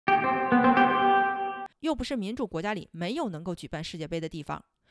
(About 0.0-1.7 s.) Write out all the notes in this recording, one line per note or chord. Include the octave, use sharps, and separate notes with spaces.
G4
C4
B3
C4
G4
G4